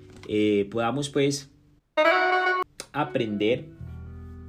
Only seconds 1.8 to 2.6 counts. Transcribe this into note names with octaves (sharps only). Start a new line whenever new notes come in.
D#4
E4
F#4
F#4
F#4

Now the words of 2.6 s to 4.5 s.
aprender